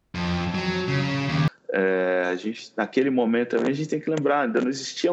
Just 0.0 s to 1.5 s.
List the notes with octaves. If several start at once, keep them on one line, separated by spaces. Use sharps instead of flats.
F2
F#3
C#3
D#2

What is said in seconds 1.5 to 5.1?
É, a gente, naquele momento também a gente tem que lembrar, ainda não existia a